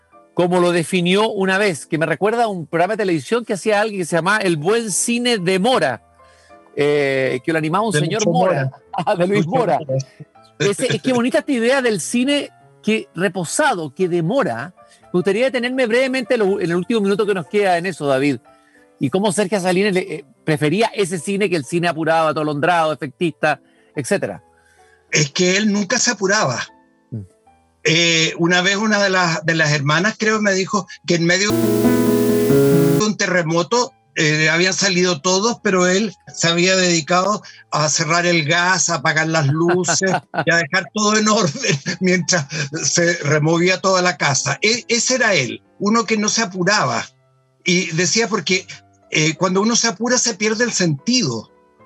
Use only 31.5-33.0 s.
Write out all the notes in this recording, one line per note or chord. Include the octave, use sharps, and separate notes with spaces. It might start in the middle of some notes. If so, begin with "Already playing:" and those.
Already playing: A#2 E4
G#3
B3
G#3
G#3
C#3
E3